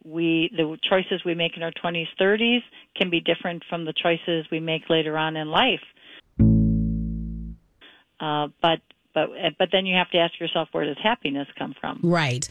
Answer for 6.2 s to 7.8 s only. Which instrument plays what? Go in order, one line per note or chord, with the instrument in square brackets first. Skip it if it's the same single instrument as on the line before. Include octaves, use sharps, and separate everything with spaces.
[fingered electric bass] A1 A2